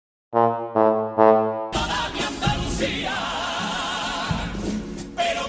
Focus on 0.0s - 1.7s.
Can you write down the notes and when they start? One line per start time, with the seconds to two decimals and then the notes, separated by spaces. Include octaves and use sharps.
0.34 A#2
0.75 A2
1.18 A2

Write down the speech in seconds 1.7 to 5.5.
toda mi Andalucía. Pero